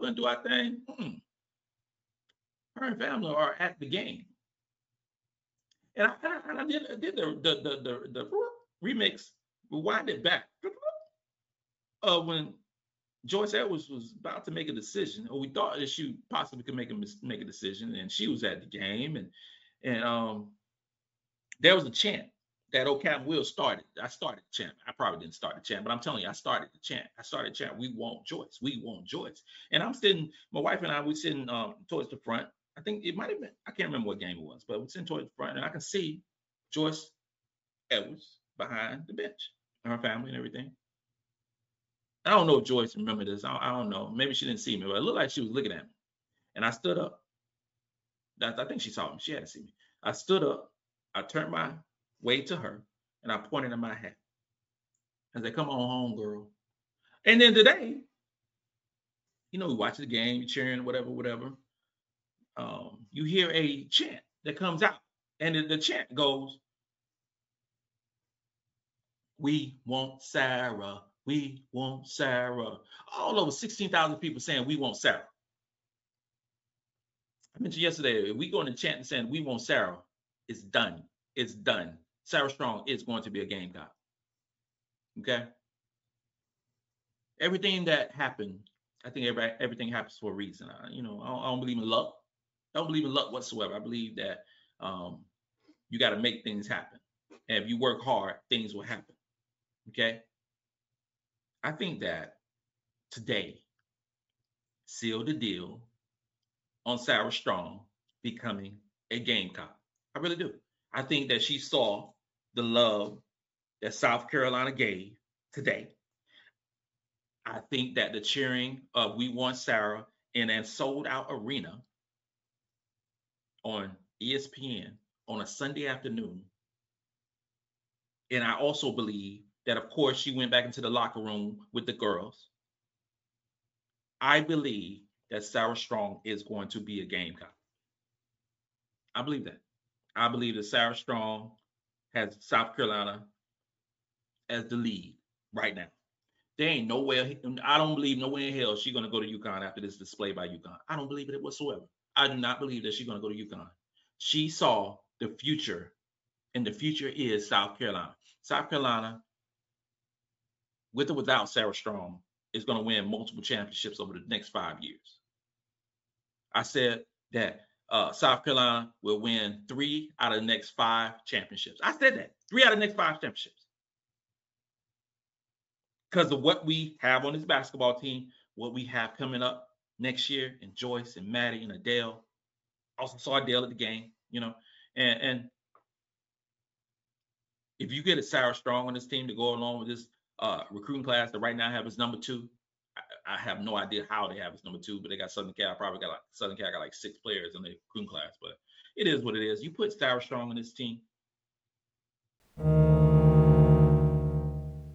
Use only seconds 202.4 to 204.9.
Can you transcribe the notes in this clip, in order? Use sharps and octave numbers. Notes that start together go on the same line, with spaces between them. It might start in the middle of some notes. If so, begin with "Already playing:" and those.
D2 D#3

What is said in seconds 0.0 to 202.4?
We're gonna do our thing. Mm-mm. Her and family are at the game. And I, and I, and I did, I did the, the, the, the, the remix, rewind it back. Uh, when Joyce Edwards was about to make a decision, or we thought that she possibly could make a make a decision, and she was at the game, and and um, there was a chant that old Captain Will started. I started the chant. I probably didn't start the chant, but I'm telling you, I started the chant. I started the chant. We want Joyce. We want Joyce. And I'm sitting. My wife and I we sitting um, towards the front. I think it might have been. I can't remember what game it was, but we're sitting towards the front, and I can see Joyce Edwards behind the bench, and her family and everything. I don't know if Joyce remember this. I, I, don't know. Maybe she didn't see me, but it looked like she was looking at me. And I stood up. That, I think she saw me. She had to see me. I stood up. I turned my way to her and I pointed at my hat. I said, Come on home, girl. And then today, you know, we watch the game, you cheering, whatever, whatever. Um, you hear a chant that comes out, and the, the chant goes, We want Sarah we want Sarah. All over 16,000 people saying we want Sarah. I mentioned yesterday, we go in the chant and saying we want Sarah, it's done. It's done. Sarah Strong is going to be a game Gamecock. Okay. Everything that happened, I think every, everything happens for a reason. I, you know, I don't, I don't, believe in luck. I don't believe in luck whatsoever. I believe that um, you got to make things happen. And if you work hard, things will happen. Okay. I think that today sealed the deal on Sarah Strong becoming a Gamecock. I really do. I think that she saw the love that South Carolina gave today. I think that the cheering of We Want Sarah in a sold out arena on ESPN on a Sunday afternoon. And I also believe that of course she went back into the locker room with the girls. I believe that Sarah Strong is going to be a Gamecock. I believe that. I believe that Sarah Strong has South Carolina as the lead right now. There ain't nowhere. I don't believe nowhere in hell she's to go to UConn after this display by UConn. I don't believe it whatsoever. I do not believe that she's to go to UConn. She saw the future, and the future is South Carolina. South Carolina with or without Sarah Strong, is going to win multiple championships over the next five years. I said that uh, South Carolina will win three out of the next five championships. I said that three out of the next five championships because of what we have on this basketball team, what we have coming up next year, and Joyce and Maddie and Adhel. Also saw Adhel at the game, you know, and and if you get a Sarah Strong on this team to go along with this uh, recruiting class that right now have his number two. I, I, have no idea how they have his number two, but they got Southern Cal. Probably got like Southern Cal got like six players in the recruiting class, but it is what it is. You put Sarah Strong on this team.